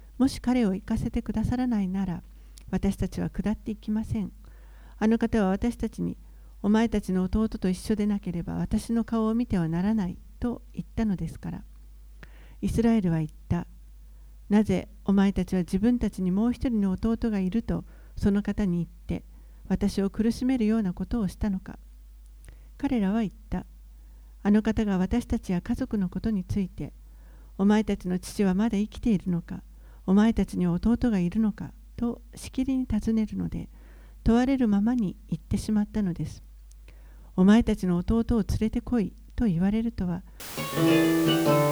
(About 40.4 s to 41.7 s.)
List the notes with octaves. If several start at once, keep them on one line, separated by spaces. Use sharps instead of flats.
C#5 C#6
C#3 E3
G#4 A#4 D5 A5
D5
E3 G4 F#5
D3 D#4 A4